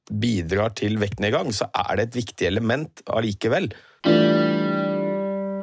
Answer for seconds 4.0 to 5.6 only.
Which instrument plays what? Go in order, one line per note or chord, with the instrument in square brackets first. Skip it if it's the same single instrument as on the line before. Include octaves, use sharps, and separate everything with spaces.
[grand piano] E3 A3 D4 F4 [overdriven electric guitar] G3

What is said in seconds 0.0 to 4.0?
bidrar til vektnedgang, så er det et viktig element allikevel.